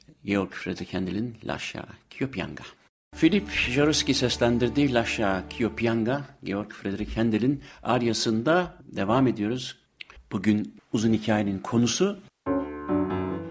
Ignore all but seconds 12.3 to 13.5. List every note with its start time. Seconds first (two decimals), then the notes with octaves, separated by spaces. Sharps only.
12.46 D2 D3 C#4
12.89 F#2 F#3 D4
13.10 F#2 F#3
13.30 E3